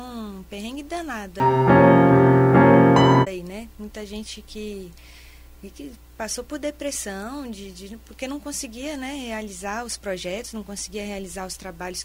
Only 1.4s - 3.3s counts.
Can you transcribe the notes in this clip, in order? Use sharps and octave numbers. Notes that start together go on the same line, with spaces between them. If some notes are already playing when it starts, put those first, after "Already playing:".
Already playing: C3 A#5
F3 A#3 C#4
C3
F3 A#3 C#4
C3 B5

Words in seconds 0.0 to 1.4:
um perrengue danado